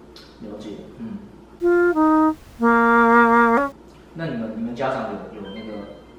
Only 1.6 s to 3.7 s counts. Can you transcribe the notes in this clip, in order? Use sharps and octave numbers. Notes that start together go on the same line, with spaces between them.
F4
D#4
A#3
C#4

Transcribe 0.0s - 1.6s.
了解。嗯。